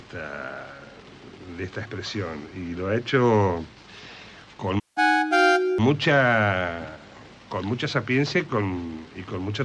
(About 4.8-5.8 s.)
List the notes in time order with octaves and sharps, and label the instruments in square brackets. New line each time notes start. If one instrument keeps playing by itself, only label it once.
[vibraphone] D#4 [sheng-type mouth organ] F#5 G#5
[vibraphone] F#4 [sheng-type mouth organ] F5 G5